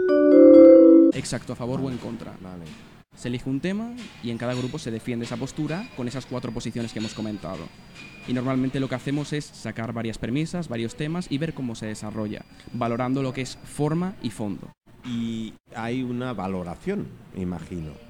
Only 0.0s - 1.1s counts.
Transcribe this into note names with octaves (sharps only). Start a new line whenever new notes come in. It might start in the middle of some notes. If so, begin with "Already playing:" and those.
Already playing: F#4
D4 D5
E4 C5
E4 C5
B4
C#4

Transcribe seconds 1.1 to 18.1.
Exacto, a favor o en contra. Vale. Se elige un tema y en cada grupo se defiende esa postura con esas cuatro posiciones que hemos comentado. Y normalmente lo que hacemos es sacar varias premisas, varios temas y ver cómo se desarrolla, valorando lo que es forma y fondo. Y hay una valoración, imagino.